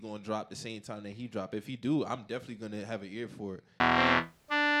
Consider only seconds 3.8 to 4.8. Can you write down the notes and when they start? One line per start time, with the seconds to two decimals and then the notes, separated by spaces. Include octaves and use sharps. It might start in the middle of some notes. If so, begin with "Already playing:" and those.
Already playing: E2 B2
3.97 C4
4.50 D4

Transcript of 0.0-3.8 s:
gonna drop the same time that he drop. If he do, I'm definitely gonna have an ear for it